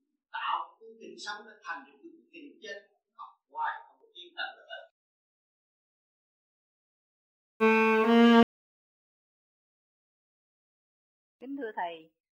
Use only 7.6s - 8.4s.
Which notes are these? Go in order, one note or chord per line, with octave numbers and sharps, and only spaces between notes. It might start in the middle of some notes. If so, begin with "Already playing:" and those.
Already playing: A3
A#3